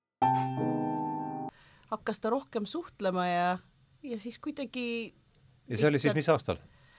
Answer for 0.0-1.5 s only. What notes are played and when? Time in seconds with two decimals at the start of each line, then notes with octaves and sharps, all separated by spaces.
0.22 C3 G5 A5
0.57 D#3 G#3 B3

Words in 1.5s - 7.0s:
hakkas ta rohkem suhtlema ja, ja siis kuidagi ja see oli siis mis aastal?